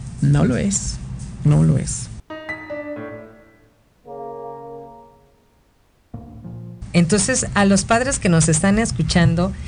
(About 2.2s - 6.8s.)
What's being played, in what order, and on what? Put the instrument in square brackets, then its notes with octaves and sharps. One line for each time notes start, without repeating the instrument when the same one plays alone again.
[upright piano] D#4
B6
D4
A2
[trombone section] C#3 A#3
[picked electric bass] D2 A2 A#3
A#2 F3